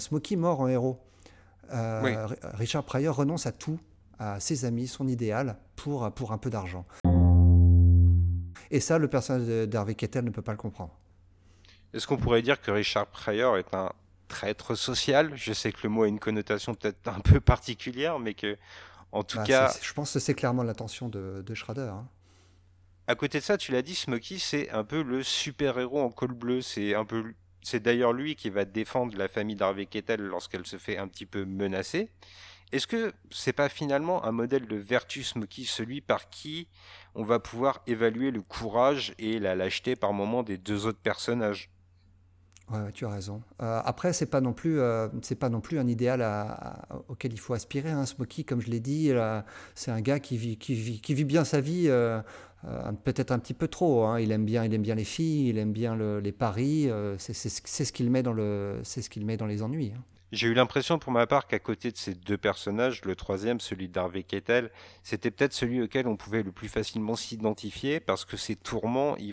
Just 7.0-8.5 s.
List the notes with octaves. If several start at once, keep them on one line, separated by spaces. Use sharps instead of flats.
F2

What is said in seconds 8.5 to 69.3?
Et ça, le personnage d'Harvey Kettel ne peut pas le comprendre. Est-ce qu'on pourrait dire que Richard Pryor est un traître social? Je sais que le mot a une connotation peut-être un peu particulière, mais que, en tout bah, cas... Je pense que c'est clairement l'intention de, de Schrader. Hein. À côté de ça, tu l'as dit, Smokey, c'est un peu le super-héros en col bleu. C'est un peu... C'est d'ailleurs lui qui va défendre la famille d'Harvey Kettel lorsqu'elle se fait un petit peu menacer. Est-ce que c'est pas finalement un modèle de vertu Smokey, celui par qui on va pouvoir évaluer le courage et la lâcheté par moment des deux autres personnages? Ouais, tu as raison. Euh, après, c'est pas non plus, euh, pas non plus un idéal auquel il faut aspirer. Hein. Smokey, comme je l'ai dit, c'est un gars qui vit, qui vit, qui vit bien sa vie, euh, peut-être un petit peu trop. Hein. Il aime bien, il aime bien les filles, il aime bien les paris. c'est ce qu'il met dans le, ce met dans les ennuis. Hein. J'ai eu l'impression pour ma part qu'à côté de ces deux personnages, le troisième, celui d'Harvey Kettel, c'était peut-être celui auquel on pouvait le plus facilement s'identifier parce que ces tourments, ils